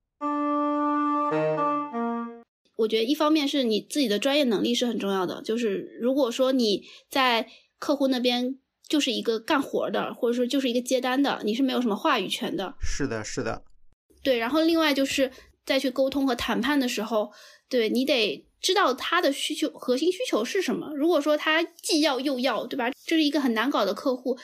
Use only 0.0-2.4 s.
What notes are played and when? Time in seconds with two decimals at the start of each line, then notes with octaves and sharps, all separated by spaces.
0.22 D4
1.31 D#3
1.58 D4
1.92 A#3